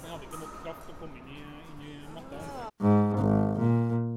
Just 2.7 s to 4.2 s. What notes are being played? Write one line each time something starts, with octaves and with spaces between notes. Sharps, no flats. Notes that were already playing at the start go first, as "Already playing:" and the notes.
G#2
G#1
A#2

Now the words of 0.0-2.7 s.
Den hadde ikke nok kraft til å komme inn i, inn i matta.